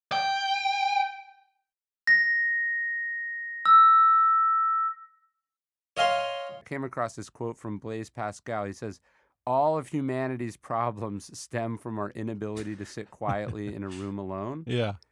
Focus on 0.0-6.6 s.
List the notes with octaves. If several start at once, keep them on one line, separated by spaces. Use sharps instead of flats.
G5
A#6
E6
C#5 D#5 F5 G#5 C6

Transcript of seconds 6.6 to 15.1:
came across this quote from Blaise Pascal. He says, all of humanity's problems stem from our inability to sit quietly in a room alone. Yeah.